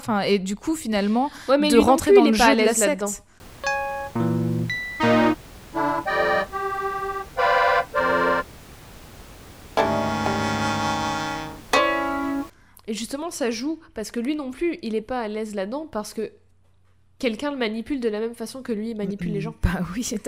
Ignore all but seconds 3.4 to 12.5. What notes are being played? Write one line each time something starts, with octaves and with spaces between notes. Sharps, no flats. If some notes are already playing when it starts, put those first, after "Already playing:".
C#5 G#5
A#2 E3
B6
A#2 D#4
D3 D4 E4
F2 G3 D5 D#5 G5
G4
B4 C5 D5 F5 G5 B5
F2 A#4 C5 D5
D2 G#2 D#3 G3 C#4 D4 E4
G3
C#4 E4 C5 D5